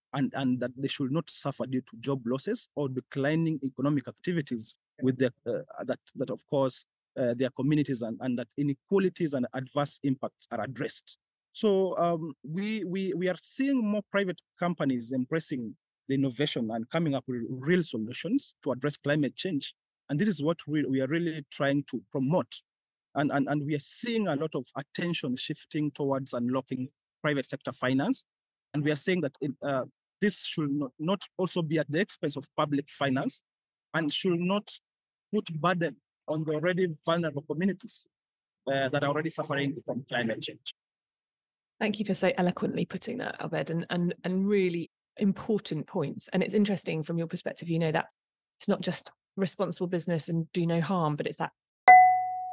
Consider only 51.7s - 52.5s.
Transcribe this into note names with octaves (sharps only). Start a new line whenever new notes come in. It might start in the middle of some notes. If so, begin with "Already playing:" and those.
F#5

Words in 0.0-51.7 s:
and, and that they should not suffer due to job losses or declining economic activities with the, uh, that, that, of course, uh, their communities and, and that inequalities and adverse impacts are addressed. So um, we, we, we are seeing more private companies embracing the innovation and coming up with real solutions to address climate change and this is what we, we are really trying to promote. And, and, and we are seeing a lot of attention shifting towards unlocking private sector finance. And we are saying that it, uh, this should not, not also be at the expense of public finance and should not put burden on the already vulnerable communities uh, that are already suffering from climate change. Thank you for so eloquently putting that, Obed, and, and, and really important points. And it's interesting from your perspective, you know, that it's not just responsible business and do no harm, but it's that